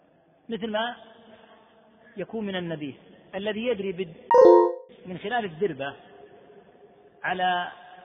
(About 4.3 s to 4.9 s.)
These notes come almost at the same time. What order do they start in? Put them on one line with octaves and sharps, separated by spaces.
A#5 B4 C5 A4 F4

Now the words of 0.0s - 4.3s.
مثل ما يكون من النبيذ الذي يدري